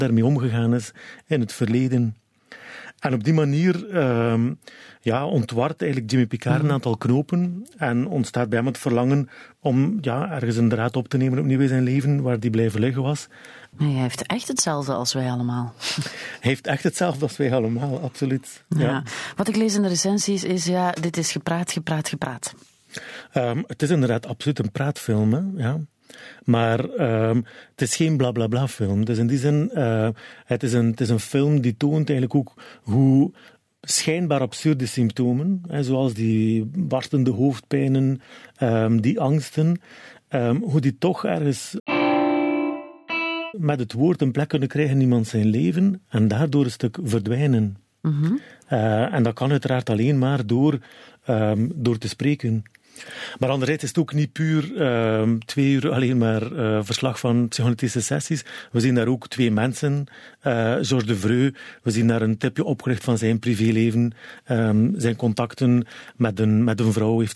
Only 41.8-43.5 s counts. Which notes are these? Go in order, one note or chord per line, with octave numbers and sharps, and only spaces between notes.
D4 E4 F4 C5 G5
E4